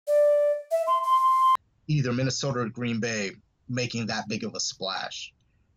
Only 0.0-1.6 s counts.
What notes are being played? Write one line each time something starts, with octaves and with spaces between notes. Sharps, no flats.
D5
E5
C6
C6